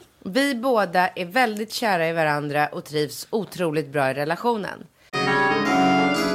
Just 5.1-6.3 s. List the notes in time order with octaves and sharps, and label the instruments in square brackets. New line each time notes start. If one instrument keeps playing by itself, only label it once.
[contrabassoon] F1 [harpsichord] C#3 [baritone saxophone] F#3 [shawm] D#5
[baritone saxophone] G3 [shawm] C#5
[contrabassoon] G#2 [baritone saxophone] D3 [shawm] D#5
[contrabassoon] C#3 [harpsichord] E3 F#3 [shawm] F5
[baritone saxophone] D4
[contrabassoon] F#1 [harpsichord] E4 G#4 B4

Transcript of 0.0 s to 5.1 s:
Vi båda är väldigt kära i varandra och trivs otroligt bra i relationen.